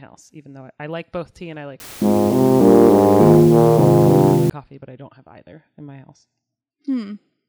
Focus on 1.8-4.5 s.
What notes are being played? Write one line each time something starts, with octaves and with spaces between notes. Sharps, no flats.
G#2 G#3 C4 F4
C3
A#2 G3 D4 G4 A#4
G#2
D#3 A#3 F4 G#4
A#2
G#2 C3 D#3 G#3 C4 F4
G2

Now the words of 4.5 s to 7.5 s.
coffee, but I don't have either in my house. Hmm.